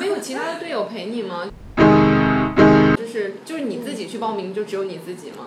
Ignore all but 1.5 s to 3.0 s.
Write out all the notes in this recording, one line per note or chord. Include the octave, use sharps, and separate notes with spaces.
F2 C3 D#3 G#3
F2 C3 D#3 G#3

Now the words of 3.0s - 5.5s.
就是就是你自己去报名，就只有你自己吗？